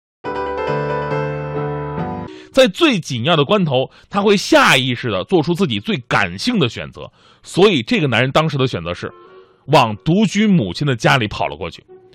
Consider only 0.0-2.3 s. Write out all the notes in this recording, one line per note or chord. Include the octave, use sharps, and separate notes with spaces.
D2 D3 A3 G4 B4
G4 B4
G4 B4
A4 C5
D2 D3 A3 B4 D5
B4 D5
B4
D2 D3 A3 A4 C5
D2 D3 A3
G2 F3 B3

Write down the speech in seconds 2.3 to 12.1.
在最紧要的关头，他会下意识的做出自己最感性的选择。所以，这个男人当时的选择是往独居母亲的家里跑了过去。